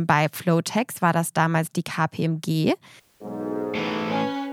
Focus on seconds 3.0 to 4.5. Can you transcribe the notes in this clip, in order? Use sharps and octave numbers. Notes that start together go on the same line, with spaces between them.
B1 G#2
A2 E3
C#4 B4